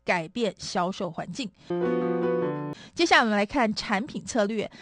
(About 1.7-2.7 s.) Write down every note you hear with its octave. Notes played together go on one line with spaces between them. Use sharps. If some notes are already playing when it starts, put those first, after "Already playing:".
Already playing: F3
B3 F#4 B4
F3
B3 F#4 B4
D3